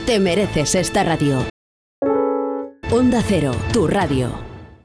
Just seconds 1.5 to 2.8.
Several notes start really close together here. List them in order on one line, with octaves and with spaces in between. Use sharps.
C#4 A4 G#4 B4